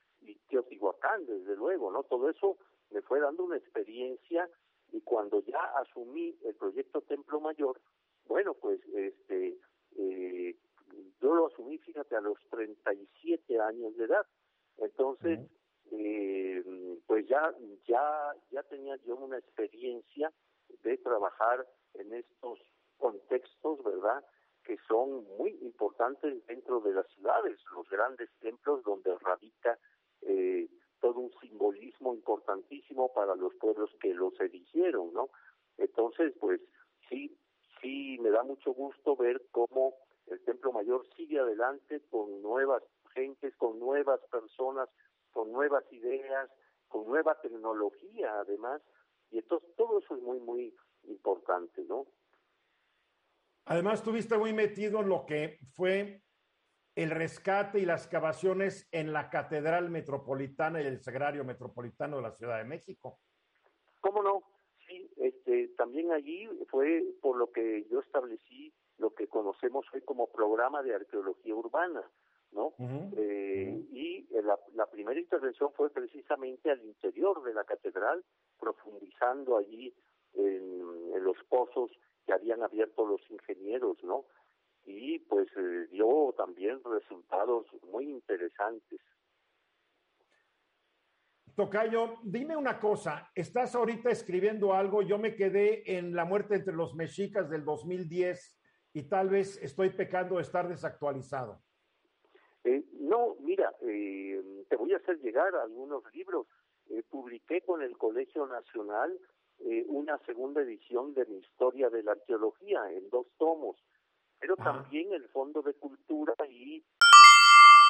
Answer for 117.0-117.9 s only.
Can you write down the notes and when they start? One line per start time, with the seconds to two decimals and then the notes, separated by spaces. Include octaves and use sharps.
117.01 F6
117.13 D6
117.24 C7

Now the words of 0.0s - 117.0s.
y Teotihuacán, desde luego, ¿no? Todo eso me fue dando una experiencia y cuando ya asumí el proyecto Templo Mayor, bueno, pues este eh, yo lo asumí, fíjate, a los 37 años de edad. Entonces, eh, pues ya, ya, ya tenía yo una experiencia de trabajar en estos contextos, ¿verdad? Que son muy importantes dentro de las ciudades, los grandes templos donde radica eh, todo un simbolismo importantísimo para los pueblos que los erigieron, ¿no? Entonces, pues sí, sí me da mucho gusto ver cómo el Templo Mayor sigue adelante con nuevas gentes, con nuevas personas, con nuevas ideas, con nueva tecnología además, y entonces todo eso es muy, muy importante, ¿no? Además, estuviste muy metido en lo que fue el rescate y las excavaciones en la Catedral Metropolitana y el Sagrario Metropolitano de la Ciudad de México. ¿Cómo no? Sí, este, también allí fue por lo que yo establecí lo que conocemos hoy como programa de arqueología urbana, ¿no? eh, y la, la, primera intervención fue precisamente al interior de la catedral, profundizando allí en, en los pozos que habían abierto los ingenieros, ¿no? Y pues eh, dio también resultados muy interesantes. Tocayo, dime una cosa, estás ahorita escribiendo algo, yo me quedé en la muerte entre los mexicas del 2010 y tal vez estoy pecando de estar desactualizado. Eh, no, mira, eh, te voy a hacer llegar algunos libros. Eh, publiqué con el Colegio Nacional eh, una segunda edición de mi historia de la arqueología en dos tomos, pero también el Fondo de Cultura y